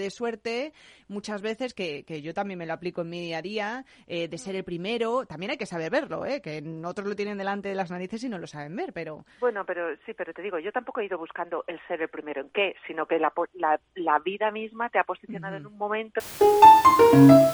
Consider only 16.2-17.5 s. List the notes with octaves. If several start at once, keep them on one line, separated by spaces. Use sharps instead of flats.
G#4
A5
C6
A#4
C#3
E5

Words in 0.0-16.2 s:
de suerte muchas veces que, que yo también me lo aplico en mi día a día, eh, de ser el primero. También hay que saber verlo, ¿eh? que otros lo tienen delante de las narices y no lo saben ver, pero. Bueno, pero sí, pero te digo, yo tampoco he ido buscando el ser el primero en qué, sino que la, la, la vida misma te ha posicionado en un momento